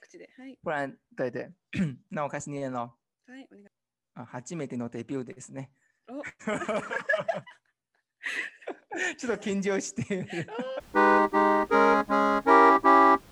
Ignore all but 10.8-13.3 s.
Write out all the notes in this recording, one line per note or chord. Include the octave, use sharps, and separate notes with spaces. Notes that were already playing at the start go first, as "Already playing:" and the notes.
G#3 D#4 G4 B4
G#3 D#4 G4
G#3 C#4 G#4 A#4
G#3 C#4 G#4
C#4 E4 G4 A#4
C#4 E4 G4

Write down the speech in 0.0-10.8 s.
不然、对对。那我开始念喽。はい、あ、初めてのデビューですね。ちょっと緊張して。